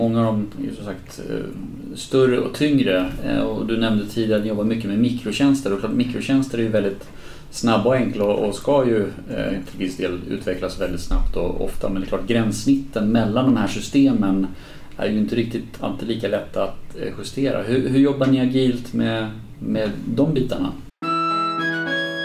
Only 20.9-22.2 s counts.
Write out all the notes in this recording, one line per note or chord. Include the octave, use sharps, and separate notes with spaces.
E3 E6
G#3
E3 G#6
F#6
C#4 G#6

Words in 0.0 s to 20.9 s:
Många av dem är som sagt eh, större och tyngre eh, och du nämnde tidigare att ni jobbar mycket med mikrotjänster och klart mikrotjänster är ju väldigt snabba och enkla och ska ju till viss del utvecklas väldigt snabbt och ofta men det är klart gränssnitten mellan de här systemen är ju inte riktigt alltid lika lätt att eh, justera. Hur, hur jobbar ni agilt med, med de bitarna?